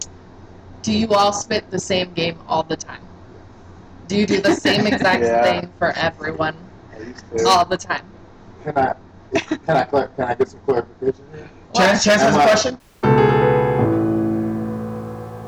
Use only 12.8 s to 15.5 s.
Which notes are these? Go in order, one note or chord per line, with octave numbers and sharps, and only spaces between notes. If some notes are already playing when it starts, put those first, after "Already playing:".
C#2 B2 A4
G#4
A4
B4
A1 A2 E3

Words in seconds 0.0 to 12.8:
do you all spit the same game all the time? Do you do the same exact Yeah. thing for everyone I used to. all the time? Can I, can I, can I get some clarification here? Chance, Chance has Am question.